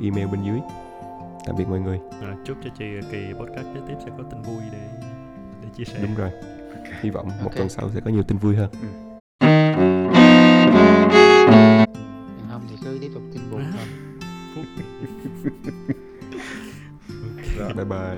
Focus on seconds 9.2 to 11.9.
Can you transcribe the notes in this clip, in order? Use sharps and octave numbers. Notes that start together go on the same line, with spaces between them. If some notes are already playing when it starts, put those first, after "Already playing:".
D#3
F#2
F3 B3 D#4
F#2 G#3 A3
F#4 G#4
A2 A3